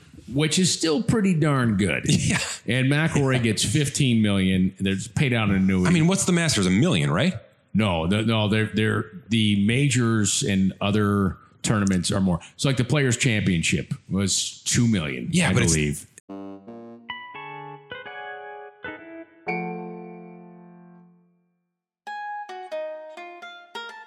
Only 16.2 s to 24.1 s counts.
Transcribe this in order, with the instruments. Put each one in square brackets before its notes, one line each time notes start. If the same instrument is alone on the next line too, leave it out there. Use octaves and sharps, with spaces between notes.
[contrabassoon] G2
A#2
[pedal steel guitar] B5
D3 G#4 A5 C#6
B4 C5
G#4 C#5 D5 F#5 G#5
D#4 G#4 A4 B4
E4
[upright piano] F3 A3 F#5 C#7 D7
[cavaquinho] G#5
F#4
D#4
F4
F5
A#4
A5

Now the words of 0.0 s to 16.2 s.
which is still pretty darn good. Yeah. And McIlroy gets fifteen million. There's paid out an annuity. I mean, what's the Masters? A million, right? No, the, no, they're they're the majors and other tournaments are more. So like the Players Championship was two million. Yeah, I it's- believe.